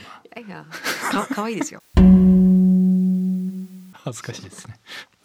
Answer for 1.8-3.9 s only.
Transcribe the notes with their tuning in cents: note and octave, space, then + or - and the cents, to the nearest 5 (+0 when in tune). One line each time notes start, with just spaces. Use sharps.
F#3 +5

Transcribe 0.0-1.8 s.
いやいや。かかわいいですよ。